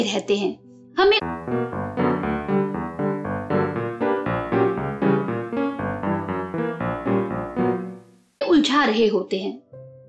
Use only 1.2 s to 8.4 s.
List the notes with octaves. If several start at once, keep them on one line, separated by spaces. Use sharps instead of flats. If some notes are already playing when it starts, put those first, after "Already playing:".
E2
B2 A#3
G1
F#2 D3 F#3 B3
D2
D3 G3
E2
D3 G3
G1
G2 D3 F#3 A#3
A#2
A#3 D4 G4 B4
A#1
A#2 F#3 C#4 G4
C#2
C#3 E3 G3 C#4
A#2
A#3 C#4
G1
G2 E3
F#2
E3 A#3
A#1
A#2 G3 C#4
A#1
A#2 F#3 B3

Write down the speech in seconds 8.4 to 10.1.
उलझा रहे होते हैं।